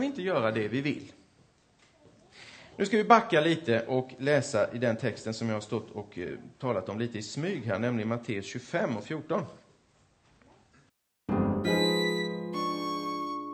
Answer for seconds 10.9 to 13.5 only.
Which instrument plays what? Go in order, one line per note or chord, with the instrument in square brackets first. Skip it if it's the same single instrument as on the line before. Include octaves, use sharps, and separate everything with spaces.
[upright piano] G1 F2 G3 [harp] G#2 G#3
[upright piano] F3 D#4 G#4 [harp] F4 B4 [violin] B6
[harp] D4 [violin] C#6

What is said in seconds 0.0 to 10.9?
vi inte göra det vi vill. Nu ska vi backa lite och läsa i den texten som jag har stått och eh, talat om lite i smyg här, nämligen Matteus 25 och 14.